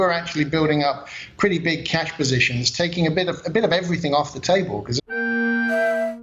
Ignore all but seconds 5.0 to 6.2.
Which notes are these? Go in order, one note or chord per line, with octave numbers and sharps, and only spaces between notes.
A#3 G5
E5